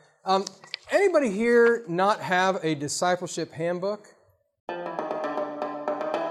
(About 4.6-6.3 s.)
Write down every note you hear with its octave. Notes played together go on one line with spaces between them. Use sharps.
F3
E3
D#3
D#3
D3
D3
D3
D3
D#3
E3